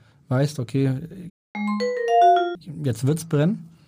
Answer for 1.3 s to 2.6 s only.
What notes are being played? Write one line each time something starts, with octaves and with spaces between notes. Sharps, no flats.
G#3
C6
B4
A#4
F5
F#4
F4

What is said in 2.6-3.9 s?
jetzt wird's brennen?